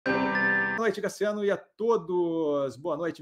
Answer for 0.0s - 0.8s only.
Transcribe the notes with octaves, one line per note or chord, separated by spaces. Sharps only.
E2 C3 G3 C4 G6
A6